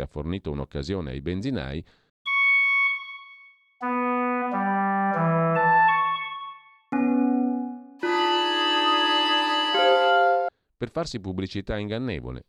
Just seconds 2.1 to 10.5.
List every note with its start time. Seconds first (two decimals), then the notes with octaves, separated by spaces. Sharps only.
2.26 C#6
3.82 B3
4.52 G3
5.15 E3
5.56 A5
5.88 C#6
6.92 B3 C#4
8.03 D4 D#4 F4 G#4 A5 B5
9.74 G4 C5 F5